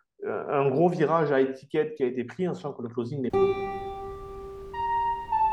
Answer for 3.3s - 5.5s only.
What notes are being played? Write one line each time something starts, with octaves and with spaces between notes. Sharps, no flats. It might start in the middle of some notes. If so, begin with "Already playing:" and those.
G4
A#5
A5